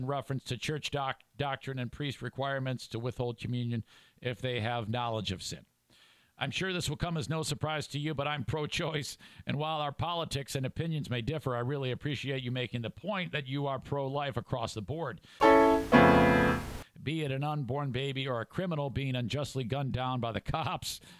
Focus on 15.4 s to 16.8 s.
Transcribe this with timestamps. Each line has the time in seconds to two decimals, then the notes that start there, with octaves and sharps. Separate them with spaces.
15.41 C#4 E4 A4 C#5
15.92 F2 C#3 A3 B3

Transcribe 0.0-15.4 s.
in reference to church doc- doctrine and priest requirements to withhold communion if they have knowledge of sin. I'm sure this will come as no surprise to you, but I'm pro choice. And while our politics and opinions may differ, I really appreciate you making the point that you are pro life across the board,